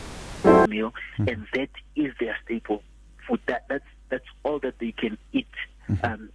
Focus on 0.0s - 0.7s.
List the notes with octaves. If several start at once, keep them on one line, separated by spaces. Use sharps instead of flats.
F#3 C4 E4 A4 C5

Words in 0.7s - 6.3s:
meal, mm-hmm. and that is their staple food. That, that's, that's all that they can eat. Um,